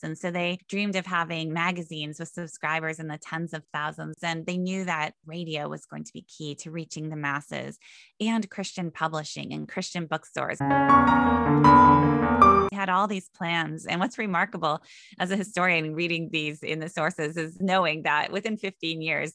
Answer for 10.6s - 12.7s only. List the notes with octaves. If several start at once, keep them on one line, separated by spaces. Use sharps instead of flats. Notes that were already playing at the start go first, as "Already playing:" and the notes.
Already playing: C#3
C#4
E2 C#6
E2 A#5
A#3
D3
E2 B5
D3
A#3
E2
G3 D6